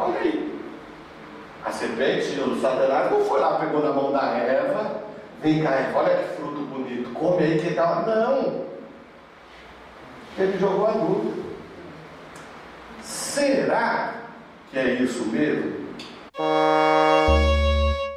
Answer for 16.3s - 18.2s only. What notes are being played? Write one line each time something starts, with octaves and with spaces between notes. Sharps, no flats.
D#3 C#5
D2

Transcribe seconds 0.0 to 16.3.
Olha aí. A serpente, o Satanás, não foi lá, pegou na mão da Eva. Vem cá, Eva, olha que fruto bonito. Come aí que tal. Não. Ele jogou a dúvida. Será que é isso mesmo?